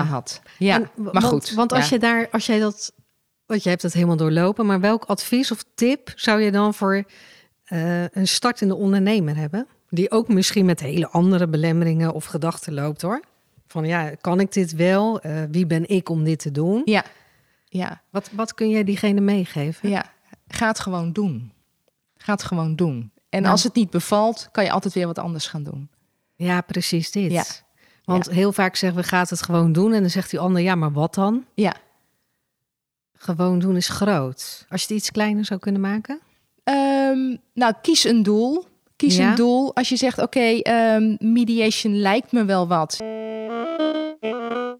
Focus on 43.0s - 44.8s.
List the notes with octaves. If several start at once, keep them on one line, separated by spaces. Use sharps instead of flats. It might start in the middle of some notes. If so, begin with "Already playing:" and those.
Already playing: A3
A#3
E4
D#4
D#4
A3
B3
A#3
A#3
B3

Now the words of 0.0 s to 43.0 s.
gehad. Ja, En maar want, goed. Want als je daar, als jij dat, want je hebt het helemaal doorlopen, maar welk advies of tip zou je dan voor eh, een startende ondernemer hebben? Die ook misschien met hele andere belemmeringen of gedachten loopt hoor. Van ja, kan ik dit wel? Eh, wie ben ik om dit te doen? Ja, ja, Wat, wat kun jij diegene meegeven? ja. Ga het gewoon doen. Ga het gewoon doen. En Nou. als het niet bevalt, kan je altijd weer wat anders gaan doen. Ja, precies dit. Ja. Want heel vaak zeggen we gaat het gewoon doen en dan zegt die ander ja, maar wat dan? Ja. Gewoon doen is groot. Als je het iets kleiner zou kunnen maken? Ehm, nou, kies een doel. Kies Ja. een doel. Als je zegt, oké, ehm, mediation lijkt me wel wat.